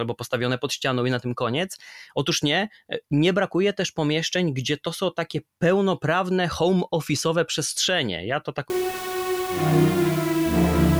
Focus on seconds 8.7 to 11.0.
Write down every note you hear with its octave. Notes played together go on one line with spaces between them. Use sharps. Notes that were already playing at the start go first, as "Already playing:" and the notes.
Already playing: F#4
F#2 D#3 F4
E4
D#2 D3 F3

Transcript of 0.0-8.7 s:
albo postawione pod ścianą i na tym koniec. Otóż nie, nie brakuje też pomieszczeń, gdzie to są takie pełnoprawne home office'owe przestrzenie. Ja to tak